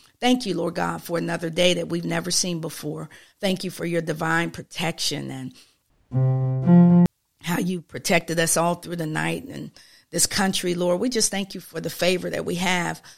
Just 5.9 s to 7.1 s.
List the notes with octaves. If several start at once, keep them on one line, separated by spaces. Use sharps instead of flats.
C3
F3